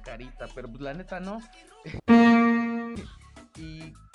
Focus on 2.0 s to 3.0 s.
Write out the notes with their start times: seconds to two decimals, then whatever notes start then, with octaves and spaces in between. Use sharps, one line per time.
2.09 A#3